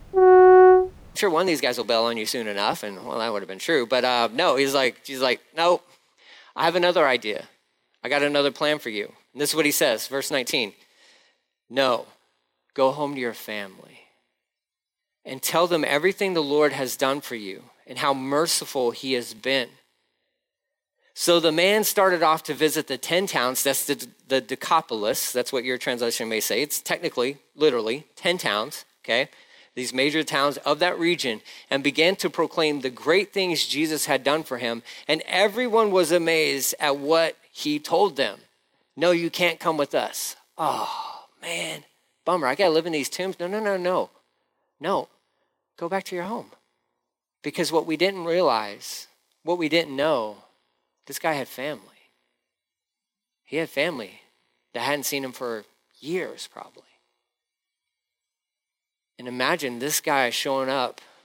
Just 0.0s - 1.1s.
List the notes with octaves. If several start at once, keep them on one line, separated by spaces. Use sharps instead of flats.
F#4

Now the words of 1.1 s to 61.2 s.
sure one of these guys will bail on you soon enough. And well, that would have been true. But uh, no, he's like, she's like, no, I have another idea. I got another plan for you. And this is what he says, verse 19. No, go home to your family and tell them everything the Lord has done for you and how merciful he has been. So the man started off to visit the 10 towns. That's the, the Decapolis. That's what your translation may say. It's technically, literally, 10 towns, okay? These major towns of that region, and began to proclaim the great things Jesus had done for him. And everyone was amazed at what he told them. No, you can't come with us. Oh, man, bummer. I got to live in these tombs. No, no, no, no. No, go back to your home. Because what we didn't realize, what we didn't know, this guy had family. He had family that hadn't seen him for years, probably. And imagine this guy showing up